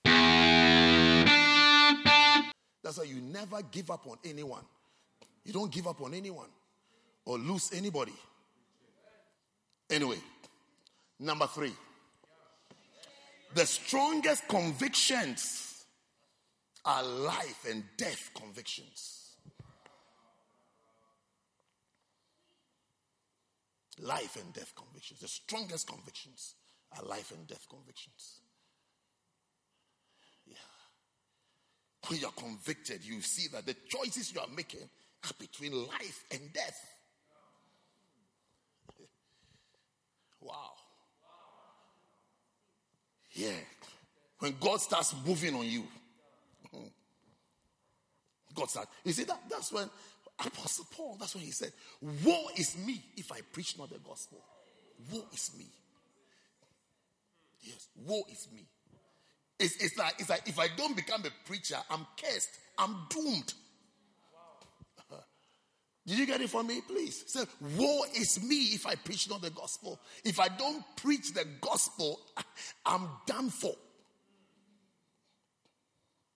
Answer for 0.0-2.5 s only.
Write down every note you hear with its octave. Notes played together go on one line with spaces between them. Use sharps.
E2
D4
D4